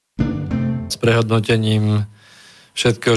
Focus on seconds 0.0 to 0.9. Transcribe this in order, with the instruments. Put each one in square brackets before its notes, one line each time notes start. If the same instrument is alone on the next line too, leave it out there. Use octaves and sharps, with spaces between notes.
[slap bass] G2 D3 A#3 D4
F2 C3 A3 C4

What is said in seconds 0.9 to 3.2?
s prehodnotením všetkého,